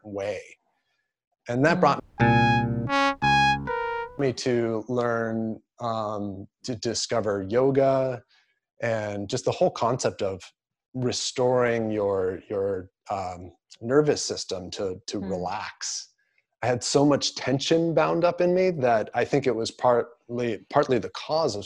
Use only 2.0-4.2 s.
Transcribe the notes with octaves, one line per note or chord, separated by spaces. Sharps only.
C2 A#2 G#5 A5
C#4
C#2 G#5
A#4 B4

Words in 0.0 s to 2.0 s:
way. And that mm-hmm. brought